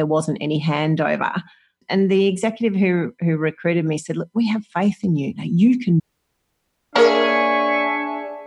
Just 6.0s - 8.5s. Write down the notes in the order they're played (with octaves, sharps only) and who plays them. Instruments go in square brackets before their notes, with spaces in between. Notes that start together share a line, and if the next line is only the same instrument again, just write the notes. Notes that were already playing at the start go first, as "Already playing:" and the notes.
[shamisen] A#3 A#4 [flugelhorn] D4 [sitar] G#4 C#5 [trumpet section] E5 G#5 C#6